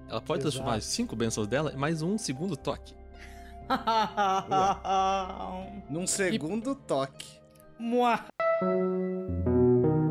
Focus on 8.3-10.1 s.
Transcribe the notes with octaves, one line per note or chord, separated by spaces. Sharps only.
E5
F#3
F2
B2
D#3